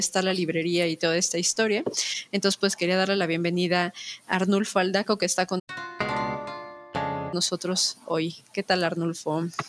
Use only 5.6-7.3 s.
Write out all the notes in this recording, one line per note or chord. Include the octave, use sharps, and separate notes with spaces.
F#4
F4
C#2 B2 G#3 F4
D4
F4
F4
F2 C#3 G#3 D4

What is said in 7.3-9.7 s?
nosotros hoy. ¿Qué tal, Arnulfo?